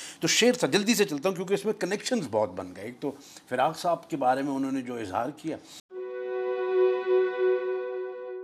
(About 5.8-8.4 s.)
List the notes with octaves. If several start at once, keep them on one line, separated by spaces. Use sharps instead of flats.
F#4 B4